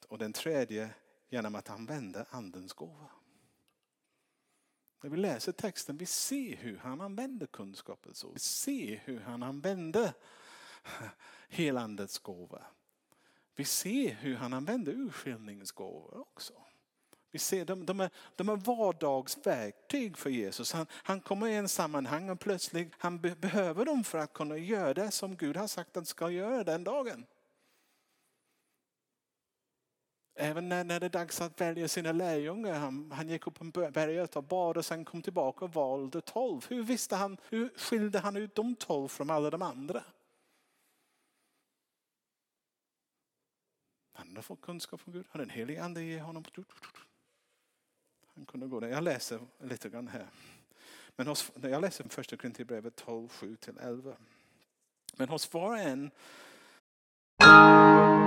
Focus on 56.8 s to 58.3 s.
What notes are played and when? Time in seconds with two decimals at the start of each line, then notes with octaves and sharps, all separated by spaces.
57.41 D#3 G#3 G#5 D#6 F6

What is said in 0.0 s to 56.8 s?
Och den tredje genom att använda Andens gåva. När vi läser texten vi ser hur han använder kunskapen. Så. Vi ser hur han använder helandets gåva. Vi ser hur han använder urskiljningsgåvor också. Vi ser de, de, är, de är vardagsverktyg för Jesus. Han, han kommer i en sammanhang och plötsligt han be, behöver dem för att kunna göra det som Gud har sagt att han ska göra den dagen. Även när, när det är dags att välja sina lärjungar. Han, han gick upp på berget och bad och sen kom tillbaka och valde tolv. Hur visste han, hur skilde han ut de tolv från alla de andra? Han hade fått kunskap från Gud. Han hade en helig ande i honom. Han kunde gå där. Jag läser lite grann här. Men hos, jag läser första Korinthierbrevet 12, 7-11. Men hos var och en